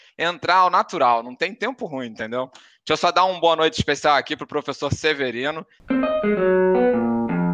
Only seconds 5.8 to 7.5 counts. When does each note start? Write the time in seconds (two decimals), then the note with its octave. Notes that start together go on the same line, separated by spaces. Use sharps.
5.90 C4
6.03 D#5
6.23 G#3
6.37 F#3
6.75 B3
6.93 A#2
7.29 F2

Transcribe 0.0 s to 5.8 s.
entrar ao natural, não tem tempo ruim, entendeu? Deixa eu só dar uma boa noite especial aqui para o professor Severino.